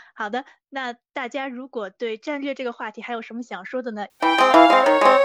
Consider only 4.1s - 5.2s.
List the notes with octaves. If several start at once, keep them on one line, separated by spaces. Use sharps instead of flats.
E3 G5
G#3 C4
E3 F5
G#3 C4
D#3 C#5
G#3 C4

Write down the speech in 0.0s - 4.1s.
好的，那大家如果对战略这个话题还有什么想说的呢？